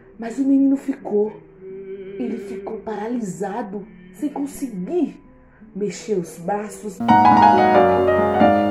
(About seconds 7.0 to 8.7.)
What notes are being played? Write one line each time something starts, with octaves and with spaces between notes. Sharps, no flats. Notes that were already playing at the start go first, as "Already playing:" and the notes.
Already playing: A#2
G#2 F#5 A#5
G#5 B5
G#2
A#5
F5 G#5
F#3
D#5 F#5
F#2 D5 F5
F#2
D#5
G#3
F#5
G#2 D5 F5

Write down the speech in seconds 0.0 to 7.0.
mas o menino ficou. Ele ficou paralisado sem conseguir mexer os braços,